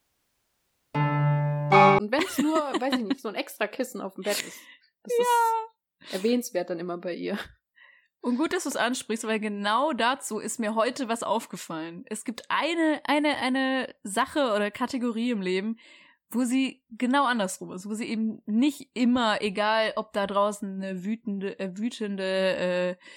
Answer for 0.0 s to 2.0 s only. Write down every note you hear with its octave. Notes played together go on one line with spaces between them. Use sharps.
D3
G3 G5 G#5 C#6 D#6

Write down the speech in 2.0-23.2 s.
Und wenn es nur, weiß ich nicht, so ein extra Kissen auf dem Bett ist. Das ist erwähnenswert dann immer bei ihr. Und gut, dass du es ansprichst, weil genau dazu ist mir heute was aufgefallen. Es gibt eine, eine, eine Sache oder Kategorie im Leben, wo sie genau andersrum ist, wo sie eben nicht immer, egal ob da draußen eine wütende, äh, wütende äh,